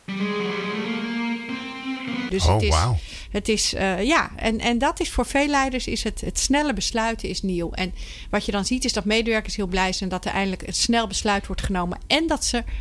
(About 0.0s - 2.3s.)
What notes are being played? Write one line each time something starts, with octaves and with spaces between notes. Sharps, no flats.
G3
G#3
F#3
G3
G#3
A3
A#3
C4
A#3
B3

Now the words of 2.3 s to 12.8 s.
Dus Oh, het is, het is eh, ja, en, en dat is voor veel leiders is het, het snelle besluiten is nieuw. En wat je dan ziet is dat medewerkers heel blij zijn dat er eindelijk een snel besluit wordt genomen en dat ze